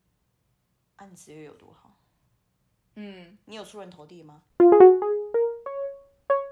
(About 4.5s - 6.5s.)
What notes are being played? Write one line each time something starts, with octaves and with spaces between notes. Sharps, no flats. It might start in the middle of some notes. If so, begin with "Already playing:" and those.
F4
G#4
F#4
G#4
A#4
C#5
C#5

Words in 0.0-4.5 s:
啊，你职业有多好？嗯，你有出人头地吗？